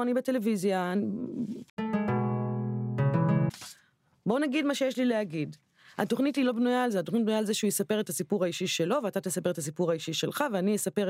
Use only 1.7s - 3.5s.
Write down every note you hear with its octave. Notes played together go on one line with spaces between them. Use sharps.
A3
G#3
B2
C#3
E3
G#3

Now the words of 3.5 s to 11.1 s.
בוא נגיד מה שיש לי להגיד. התוכנית היא לא בנויה על זה, התוכנית בנויה על זה שהוא יספר את הסיפור האישי שלו, ואתה תספר את הסיפור האישי שלך, ואני אספר